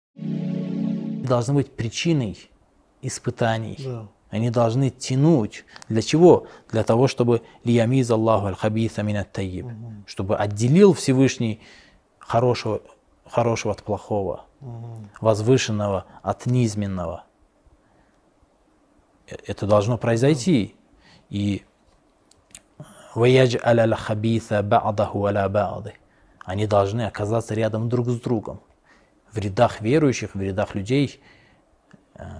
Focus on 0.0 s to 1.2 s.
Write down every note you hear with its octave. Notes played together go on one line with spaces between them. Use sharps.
D#3 F#3 A3 C#4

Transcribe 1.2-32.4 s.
должны быть причиной испытаний. Да. Они должны тянуть. Для чего? Для того, чтобы лиямиз Аллаху аль-хабиса минат таиб. Угу. Чтобы отделил Всевышний хорошего, хорошего от плохого, угу. возвышенного от низменного. Э, это должно произойти. И они должны оказаться рядом друг с другом. В рядах верующих, в рядах людей– Э,